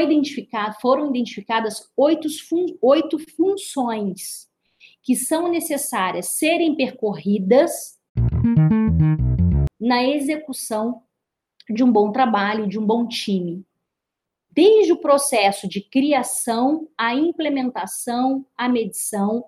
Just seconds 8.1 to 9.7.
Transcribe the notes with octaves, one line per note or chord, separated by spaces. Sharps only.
A#1
D#1
A#3
D#3
A3
E2
D#3
B1
F2
C#2